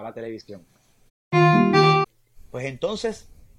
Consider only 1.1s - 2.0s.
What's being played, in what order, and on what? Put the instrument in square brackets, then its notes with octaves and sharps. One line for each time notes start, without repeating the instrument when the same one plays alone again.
[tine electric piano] D#3 [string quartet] F4
[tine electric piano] G3 A#3 D#4 G4
[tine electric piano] D#3 [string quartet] G4